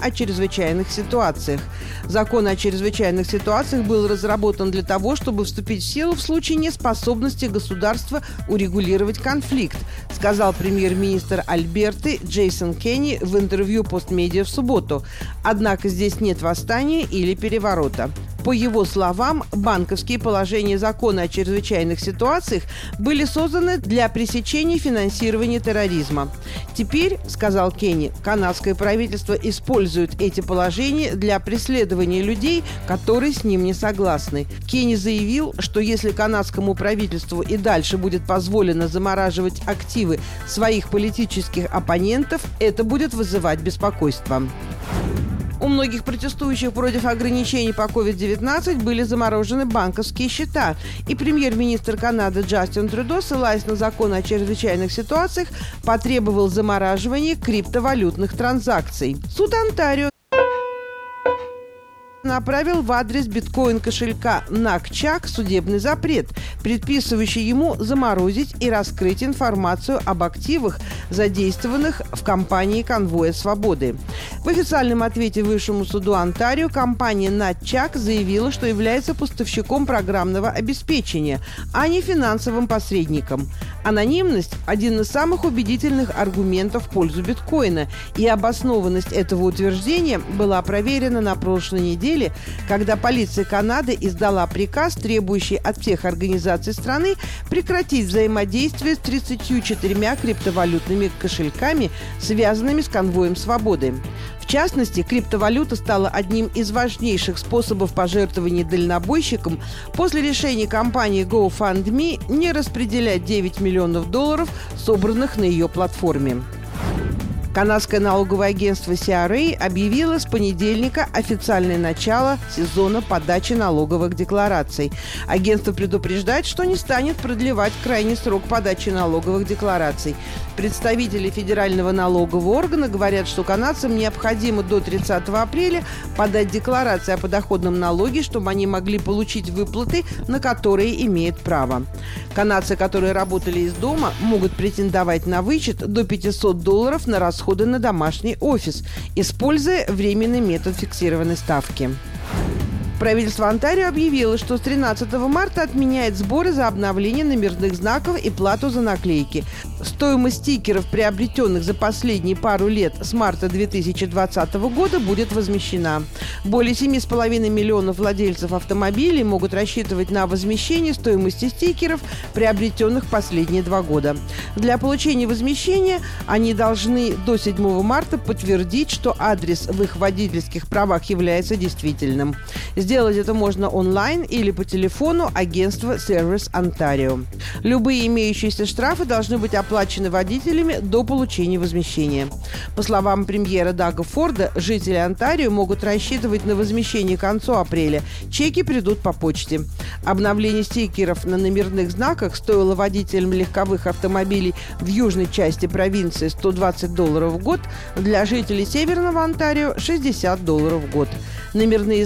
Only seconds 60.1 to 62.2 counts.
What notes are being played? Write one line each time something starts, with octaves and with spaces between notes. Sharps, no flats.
C5
B4
B4